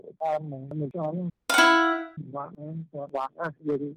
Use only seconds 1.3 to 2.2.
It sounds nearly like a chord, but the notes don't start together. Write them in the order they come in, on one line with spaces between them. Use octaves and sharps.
F5 F#5 E4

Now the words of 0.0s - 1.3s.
តាមមិនចោល